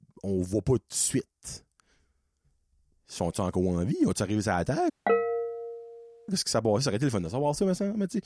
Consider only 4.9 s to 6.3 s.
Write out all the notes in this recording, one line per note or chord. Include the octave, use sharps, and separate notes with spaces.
A#4 F5